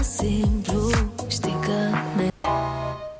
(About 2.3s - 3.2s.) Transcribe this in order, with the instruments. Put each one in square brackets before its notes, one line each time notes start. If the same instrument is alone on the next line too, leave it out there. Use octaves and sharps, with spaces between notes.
[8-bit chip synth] D2 C3 [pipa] E3 G3 [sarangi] D#5 [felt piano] C6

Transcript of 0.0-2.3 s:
simplu. Știi că n-ai